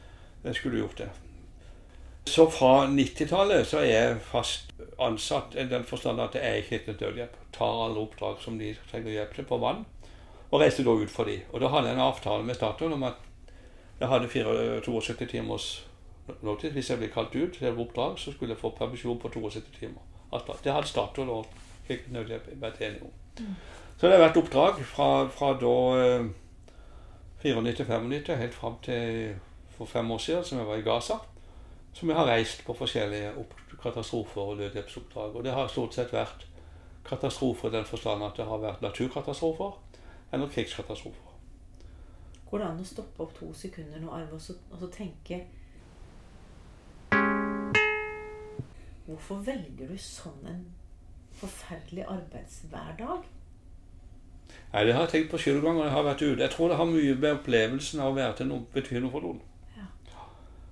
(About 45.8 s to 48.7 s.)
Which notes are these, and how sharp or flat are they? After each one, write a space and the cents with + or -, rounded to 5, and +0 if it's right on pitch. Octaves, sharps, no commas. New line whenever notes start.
G#3 +5 C#4 +0 G4 +0
G#4 +45 A#5 -15